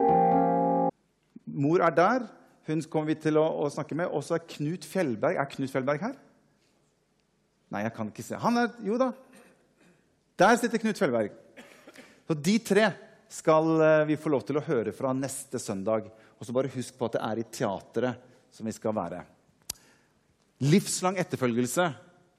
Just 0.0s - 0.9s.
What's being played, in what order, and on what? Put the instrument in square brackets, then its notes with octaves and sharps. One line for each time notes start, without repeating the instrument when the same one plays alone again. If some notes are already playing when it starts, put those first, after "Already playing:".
Already playing: [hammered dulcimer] A#3 C#4 G4
F3
C#4